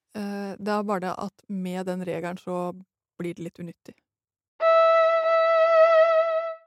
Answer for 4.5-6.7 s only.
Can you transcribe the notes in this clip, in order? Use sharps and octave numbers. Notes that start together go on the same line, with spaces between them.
E5
E5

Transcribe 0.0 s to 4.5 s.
Eh, Det er bare det at med den regelen så blir det litt unyttig.